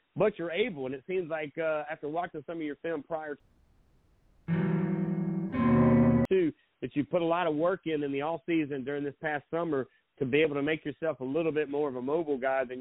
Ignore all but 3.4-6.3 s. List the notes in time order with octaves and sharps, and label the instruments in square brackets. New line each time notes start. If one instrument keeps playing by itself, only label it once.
[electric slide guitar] E3 F#3 G3
[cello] D#2 B2 [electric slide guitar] C4 C#4 C5